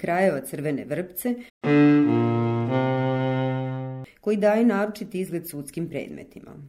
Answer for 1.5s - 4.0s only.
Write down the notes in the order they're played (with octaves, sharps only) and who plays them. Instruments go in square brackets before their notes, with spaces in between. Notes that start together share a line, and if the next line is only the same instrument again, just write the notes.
[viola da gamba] D3
A#2
C3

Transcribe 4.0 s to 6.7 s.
koji daju naročiti izgled sudskim predmetima.